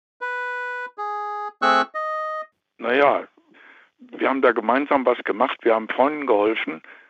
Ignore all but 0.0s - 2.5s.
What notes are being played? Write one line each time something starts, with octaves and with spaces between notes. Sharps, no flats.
B4
G#4
A3 C4 G#4 C#6 E6 F#6
D#5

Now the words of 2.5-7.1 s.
Naja, wir haben da gemeinsam was gemacht, wir haben Freunden geholfen